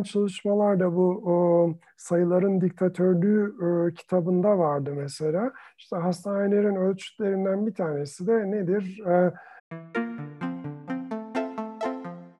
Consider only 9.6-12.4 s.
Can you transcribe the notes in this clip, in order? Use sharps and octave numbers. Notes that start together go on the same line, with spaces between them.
E3
A#3 F4 A#4
D3
F3 C4
D3
F3 C4
A3
C4 F4 A4 E5
A3
C4 F4 A4 E5
F3